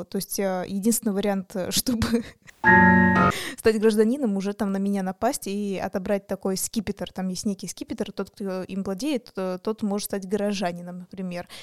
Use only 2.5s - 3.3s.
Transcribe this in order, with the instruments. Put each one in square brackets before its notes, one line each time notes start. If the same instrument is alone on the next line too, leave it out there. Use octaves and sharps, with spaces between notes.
[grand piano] F#2 A#2 [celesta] A5 G#6 A#6
[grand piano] F#1 D#6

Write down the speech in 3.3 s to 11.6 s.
стать гражданином, уже там на меня напасть и отобрать такой скипетр. Там есть некий скипетр, тот, кто им владеет, тот может стать горожанином, например.